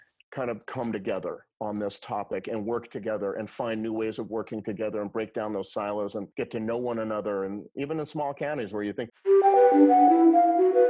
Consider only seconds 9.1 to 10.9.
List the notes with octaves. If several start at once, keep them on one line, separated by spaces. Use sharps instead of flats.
G4
G5
B4
D4
F#5
E4
F5
F#4
B4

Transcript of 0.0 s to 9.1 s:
kind of come together on this topic and work together and find new ways of working together and break down those silos and get to know one another. And even in small counties where you think